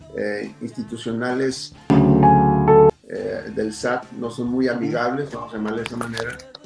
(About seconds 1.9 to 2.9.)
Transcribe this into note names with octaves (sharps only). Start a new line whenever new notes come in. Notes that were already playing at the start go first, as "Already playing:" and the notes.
Already playing: D2 C#3 F#3 A3
G#5
A4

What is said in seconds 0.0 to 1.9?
eh, institucionales